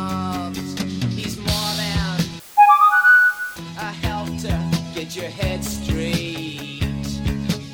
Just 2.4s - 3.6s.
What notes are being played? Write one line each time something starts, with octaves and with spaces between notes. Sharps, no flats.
G#5
D6
D#6
F#6
F#6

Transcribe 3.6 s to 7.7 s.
a help to get your head straight